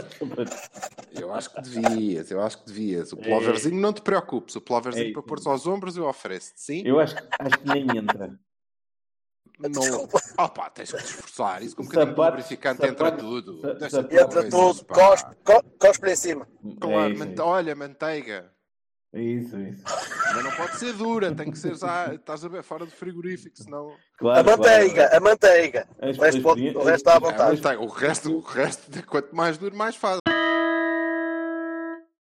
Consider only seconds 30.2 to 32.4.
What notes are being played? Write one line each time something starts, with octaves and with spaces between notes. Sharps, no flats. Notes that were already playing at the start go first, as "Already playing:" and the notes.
E4 D#5